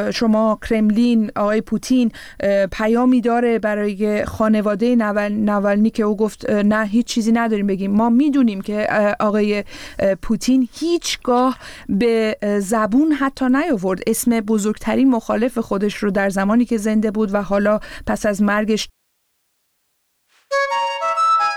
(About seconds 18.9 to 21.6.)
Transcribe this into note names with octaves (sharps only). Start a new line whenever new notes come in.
C#5
A#5
E5
E6
G#5